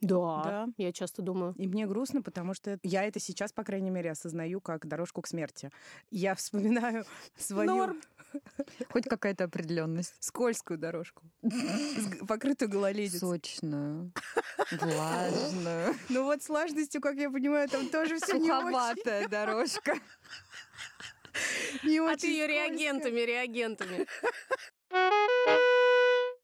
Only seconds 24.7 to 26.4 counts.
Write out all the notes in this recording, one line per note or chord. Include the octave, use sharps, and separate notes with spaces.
F#4
G#4
B4
D#4 G#4 B4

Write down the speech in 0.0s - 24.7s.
Да, Да. я часто думаю. И мне грустно, потому что я это сейчас, по крайней мере, осознаю как дорожку к смерти. Я вспоминаю свою Норм. Хоть какая-то определенность. скользкую дорожку, покрытую гололедицей. Сочную, влажную, Ну вот с влажностью, как я понимаю, там тоже все не очень, суховатая дорожка. Не А ты ее реагентами, реагентами.